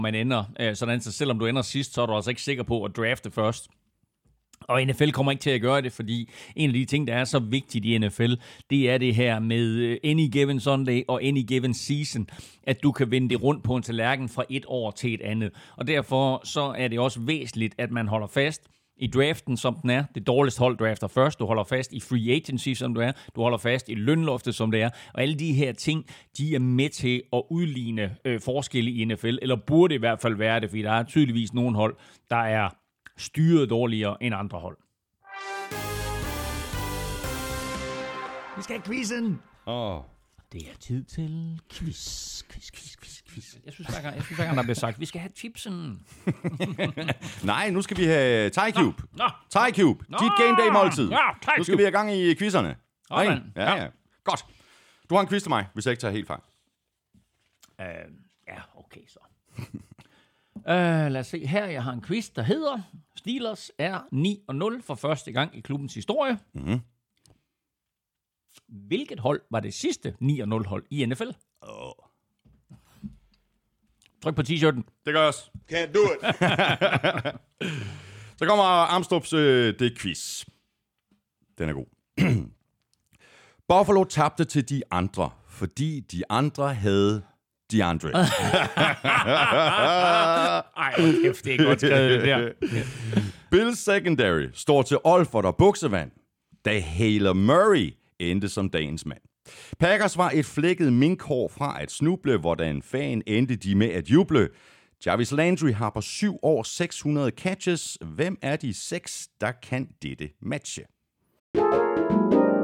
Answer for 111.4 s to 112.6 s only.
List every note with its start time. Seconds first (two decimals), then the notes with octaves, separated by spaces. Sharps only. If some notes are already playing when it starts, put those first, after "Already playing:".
111.55 F4 G#4 A4
111.72 A4 A#4 C#5 F5
111.97 E4
112.10 F#3 G#3 A#3
112.31 C4 D4 G4 A#4 D#5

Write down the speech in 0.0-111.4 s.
man ender. Uh, sådan så selvom du ender sidst, så er du altså ikke sikker på at drafte først. Og NFL kommer ikke til at gøre det, fordi en af de ting, der er så vigtigt i NFL, det er det her med øh, any given Sunday og any given season, at du kan vende det rundt på en tallerken fra et år til et andet. Og derfor så er det også væsentligt, at man holder fast i draften, som den er. Det dårligste hold drafter først. Du holder fast i free agency, som du er. Du holder fast i lønloftet, som det er. Og alle de her ting, de er med til at udligne øh, forskelle i NFL, eller burde i hvert fald være det, fordi der er tydeligvis nogle hold, der er styret dårligere end andre hold. Vi skal have quizzen! Åh. Oh. Det er tid til quiz, quiz, quiz, quiz, quiz. Jeg synes, hver gang, jeg synes, hver gang der bliver sagt, vi skal have chipsen. Nej, nu skal vi have Thai Cube. Nå. Thai Cube. Nå. Dit game day måltid. Ja, Thai Nu skal vi have gang i quizzerne. Ikke? Ja, Ja. ja. Godt. Du har en quiz til mig, hvis jeg ikke tager helt fejl. Uh, ja, okay så. uh, lad os se her. Jeg har en quiz, der hedder Steelers er 9-0 for første gang i klubbens historie. Mm-hmm. Hvilket hold var det sidste 9-0 hold i NFL? Oh. Tryk på t-shirten. Det gør jeg også. Can't do it. Så kommer Armstrongs øh, det quiz. Den er god. Buffalo tabte til de andre, fordi de andre havde DeAndre. Ej, kæft, det er godt skrevet, det der. Bills secondary står til Olfert og buksevand, da Haler Murray endte som dagens mand. Packers var et flækket minkhår fra at snuble, hvordan fan endte de med at juble. Jarvis Landry har på syv år 600 catches. Hvem er de seks, der kan dette matche?